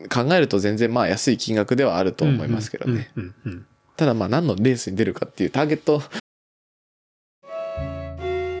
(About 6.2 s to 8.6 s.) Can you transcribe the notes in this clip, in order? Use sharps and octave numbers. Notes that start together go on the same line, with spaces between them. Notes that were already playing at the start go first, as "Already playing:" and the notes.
C#5 E5
E2 C#3 C#4
F#4 F5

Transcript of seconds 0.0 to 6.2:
考えると全然まあ安い金額ではあると思いますけどね。うんうんうん。ただまあ何のレースに出るかっていうターゲット